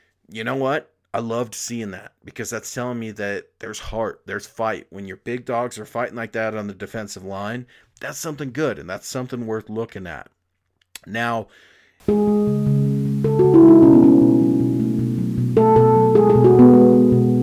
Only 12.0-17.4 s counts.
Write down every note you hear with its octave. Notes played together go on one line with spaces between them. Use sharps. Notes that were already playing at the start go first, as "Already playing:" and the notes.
G#3 G#4
G#3
C#3
C#3
G#3
G#3
C#3 A4
F#4
C#3
E4
G#3
D#4
B2 C#4
B3
A3 C#4
B2
F#3
B2
A3
B2
F#3
B2
A3 A4
B2 A4
F#3
G#3 G#4
G#4
B2
F#4
B2 B3
G#3
G#3
B2